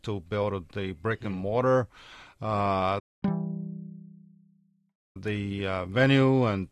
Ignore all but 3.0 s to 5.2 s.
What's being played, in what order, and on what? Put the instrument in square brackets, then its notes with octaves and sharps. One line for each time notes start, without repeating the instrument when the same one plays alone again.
[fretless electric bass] E3 G3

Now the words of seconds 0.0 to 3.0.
to build the brick and mortar uh,